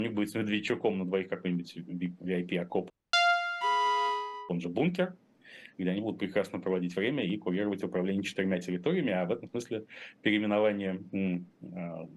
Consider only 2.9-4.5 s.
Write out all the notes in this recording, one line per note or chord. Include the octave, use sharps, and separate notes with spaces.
F5
G#4 B5